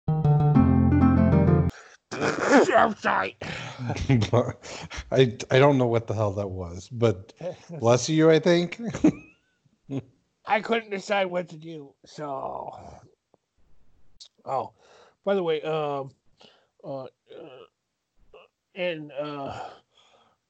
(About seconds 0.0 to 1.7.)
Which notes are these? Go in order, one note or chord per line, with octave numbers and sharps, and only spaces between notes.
D#3
D3
D3
F2 C3 A3 C4
D4
A3 C4
F3 A3
D#3 G3
D3 F3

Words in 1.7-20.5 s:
I'm sorry. I I don't know what the hell that was, but bless you. I think. I couldn't decide what to do. So, oh, by the way, um, uh, uh and uh,